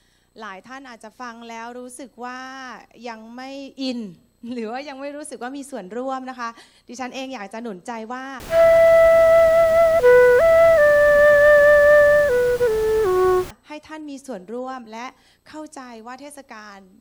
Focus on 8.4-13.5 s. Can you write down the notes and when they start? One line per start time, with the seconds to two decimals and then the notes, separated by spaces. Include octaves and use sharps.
8.50 E5
10.02 B4
10.40 E5
10.78 D5
12.29 B4
12.59 B4
12.67 A4
13.05 F#4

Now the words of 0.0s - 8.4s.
หลายท่านอาจจะฟังแล้วรู้สึกว่ายังไม่อินหรือว่ายังไม่รู้สึกว่ามีส่วนร่วมนะคะดิฉันเองอยากจะหนุนใจว่า